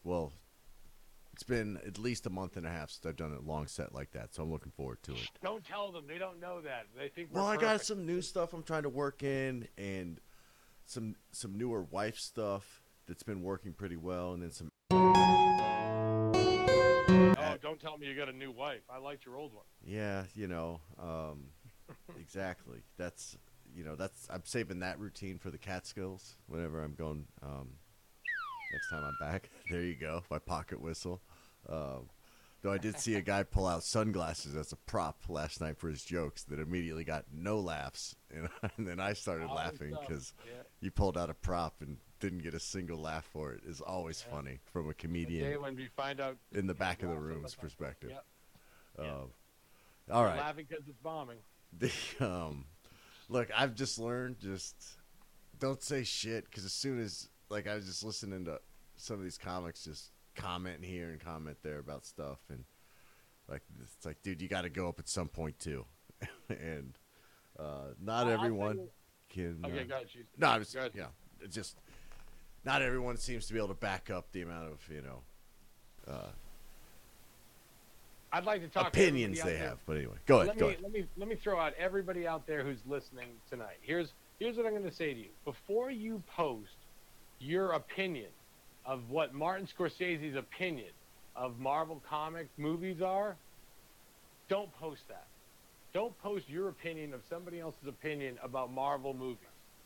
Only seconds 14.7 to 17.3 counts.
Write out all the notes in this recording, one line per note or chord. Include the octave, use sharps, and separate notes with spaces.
F#3
G#5
A2
F#4
C5
F#3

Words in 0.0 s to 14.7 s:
Well, it's been at least a month and a half since I've done a long set like that. So I'm looking forward to it. Don't tell them. They don't know that. They think. Well, we're I got some new stuff I'm trying to work in, and some some newer wife stuff that's been working pretty well, and then some.